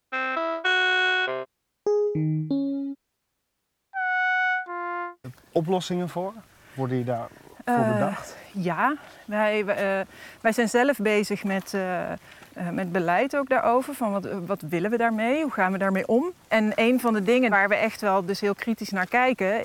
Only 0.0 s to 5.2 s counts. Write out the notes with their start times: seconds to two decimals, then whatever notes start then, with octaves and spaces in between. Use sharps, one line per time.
0.12 C4
0.36 E4
0.65 F#4
1.27 C3
1.87 G#4
2.15 D#3
2.51 C#4
3.96 F#5
4.68 F4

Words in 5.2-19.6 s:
oplossingen voor? Worden die daar voor uh, bedacht? Ja, wij, uh, wij zijn zelf bezig met, met beleid ook daarover. Van wat, wat willen we daarmee? Hoe gaan we daarmee om? En een van de dingen waar we echt wel dus heel kritisch naar kijken...